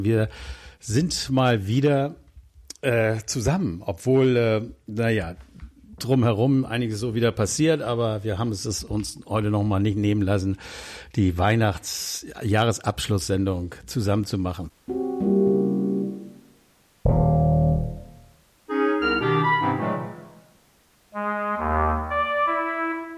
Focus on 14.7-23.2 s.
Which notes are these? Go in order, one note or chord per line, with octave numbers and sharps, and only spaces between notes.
C4 F#4 G4
G3 A#3 E4 F4
C#3
D#1 A#2
C#4 D#4 G#4
C2 B3 A#4 F6
B2 D#3 D4 G4
B5
G#2 C3 E3 C4 C#4 D#4
A#2 C#3 E3 F#3 G#3 A3
G#3
D#2
D5
E4